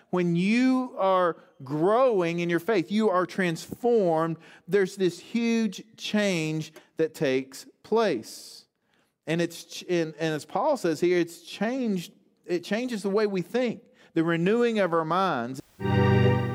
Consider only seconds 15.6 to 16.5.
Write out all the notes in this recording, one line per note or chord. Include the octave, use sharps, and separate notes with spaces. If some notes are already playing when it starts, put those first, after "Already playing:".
E2 G2 B2 G4 A#5